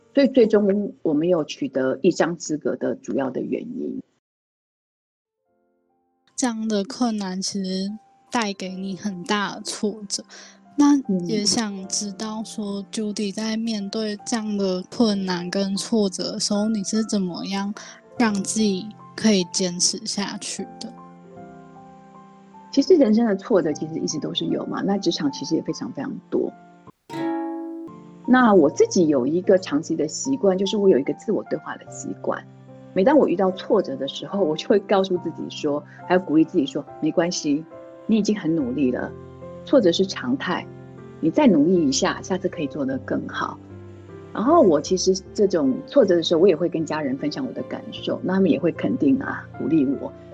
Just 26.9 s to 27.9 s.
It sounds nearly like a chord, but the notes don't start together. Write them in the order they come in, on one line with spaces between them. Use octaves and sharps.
A#4 E4 C#4